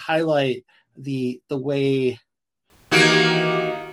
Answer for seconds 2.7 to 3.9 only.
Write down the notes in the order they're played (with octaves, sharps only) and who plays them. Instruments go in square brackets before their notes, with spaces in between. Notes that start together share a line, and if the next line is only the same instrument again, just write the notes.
[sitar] D#3 A#3 F#4 [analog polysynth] E3 G4 D6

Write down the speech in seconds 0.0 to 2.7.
highlight the the way